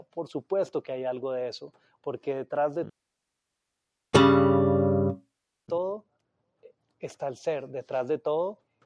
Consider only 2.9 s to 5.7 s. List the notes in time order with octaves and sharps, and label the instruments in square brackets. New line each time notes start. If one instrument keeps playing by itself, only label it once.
[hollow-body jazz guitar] G2 C#3 G3